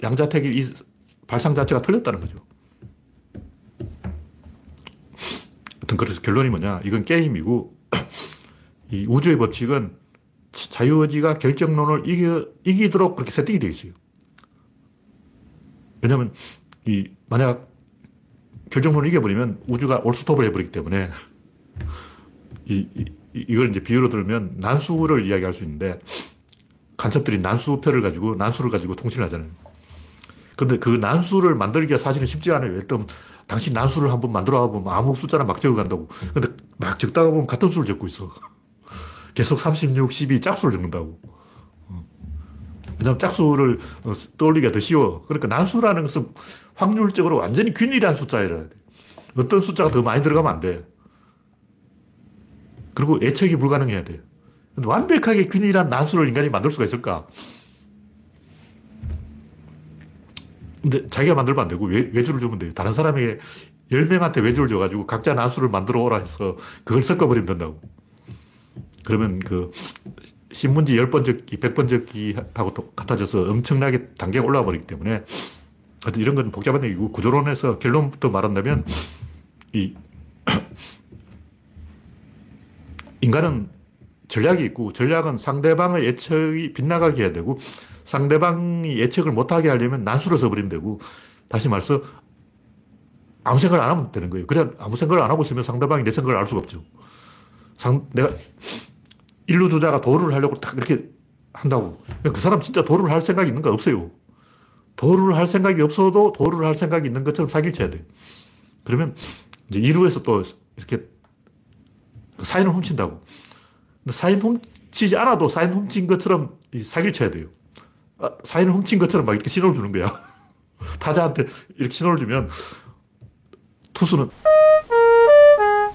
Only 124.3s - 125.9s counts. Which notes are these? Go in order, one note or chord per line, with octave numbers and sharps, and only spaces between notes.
D#5
A#4
D5
G#4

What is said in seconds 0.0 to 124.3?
양자택일 이 발상 자체가 틀렸다는 거죠. 하여튼 그래서 결론이 뭐냐. 이건 게임이고 이 우주의 법칙은 자유의지가 결정론을 이겨, 이기도록 그렇게 세팅이 되어 있어요. 왜냐면, 이, 만약 결정론을 이겨버리면 우주가 올스톱을 해버리기 때문에 이, 이, 이걸 이제 비유로 들면 난수를 이야기할 수 있는데 간첩들이 난수표를 가지고 난수를 가지고 통신을 하잖아요. 근데 그 난수를 만들기가 사실은 쉽지 않아요. 일단 당신 난수를 한번 만들어 보면 아무 숫자나 막 적어 간다고. 근데 막 적다가 보면 같은 수를 적고 있어. 계속 36, 12 짝수를 적는다고. 어. 왜냐면 짝수를 어, 떠올리기가 더 쉬워. 그러니까 난수라는 것은 확률적으로 완전히 균일한 숫자이라 돼. 어떤 숫자가 더 많이 들어가면 안 돼. 그리고 예측이 불가능해야 돼. 완벽하게 균일한 난수를 인간이 만들 수가 있을까? 근데 자기가 만들면 안 되고 외, 외주를 주면 돼요. 다른 사람에게 10명한테 외주를 줘가지고 각자 난수를 만들어 오라 해서 그걸 섞어버리면 된다고. 그러면 그 신문지 10번 적기, 100번 적기하고 똑같아져서 엄청나게 단계가 올라와 버리기 때문에 하여튼 이런 건 복잡한 얘기고 구조론에서 결론부터 말한다면 이 인간은 전략이 있고 전략은 상대방의 예측이 빗나가게 해야 되고 상대방이 예측을 못하게 하려면 난수를 써버리면 되고 다시 말해서 아무 생각을 안 하면 되는 거예요. 그래 아무 생각을 안 하고 있으면 상대방이 내 생각을 알 수가 없죠. 상, 내가 인류주자가 도를 하려고 딱 이렇게 한다고. 그 사람 진짜 도를 할 생각이 있는가? 없어요. 도를 할 생각이 없어도 도를 할 생각이 있는 것처럼 사기를 쳐야 돼. 그러면 이제 이루에서 또 이렇게 사인을 훔친다고. 사인 훔치지 않아도 사인 훔친 것처럼 사기를 쳐야 돼요. 아, 사인을 훔친 것처럼 막 이렇게 신호를 주는 거야. 타자한테 이렇게 신호를 주면 투수는